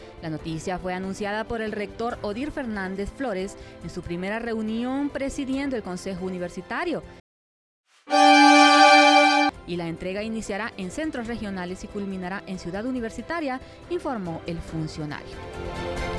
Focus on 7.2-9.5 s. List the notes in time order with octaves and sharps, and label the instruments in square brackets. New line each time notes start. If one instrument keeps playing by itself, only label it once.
[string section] D4 G5 G#5 [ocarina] D5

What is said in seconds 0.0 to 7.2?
La noticia fue anunciada por el rector Odir Fernández Flores en su primera reunión presidiendo el Consejo Universitario